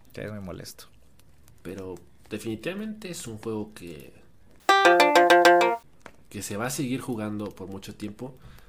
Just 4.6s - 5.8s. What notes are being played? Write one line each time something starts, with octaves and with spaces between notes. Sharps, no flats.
G4
F3
D4
F3
F3
F3
A#3